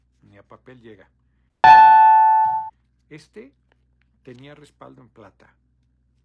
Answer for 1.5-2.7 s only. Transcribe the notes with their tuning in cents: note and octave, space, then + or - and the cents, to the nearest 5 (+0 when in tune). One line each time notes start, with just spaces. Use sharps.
F#5 +10 A5 -5